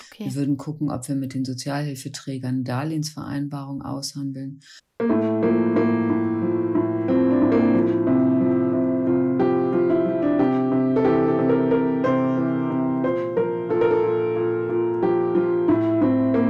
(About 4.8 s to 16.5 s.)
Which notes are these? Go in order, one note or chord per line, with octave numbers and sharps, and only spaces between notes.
A#3
A2 A3
F3 A#3
A2 A#3
A2
F3
A2
F3 C4
D4
A2
A#3
F3
C3
F3
C3
C3 F4
F3 G4
F3 F4
E4
F3
D4
C3 G4
C3
A4
E3 G4
A4
C3
A#4
C3 A#4
C3 C5
E3
C3
A#2 C5
F3 A#4
A#2 A4
A#4
A4
A#2
A#2
A#2
F3 G4
F3 F4
A2 E4
A2 C4
A#3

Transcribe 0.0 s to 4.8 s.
Okay. Wir würden gucken, ob wir mit den Sozialhilfeträgern Darlehensvereinbarungen aushandeln.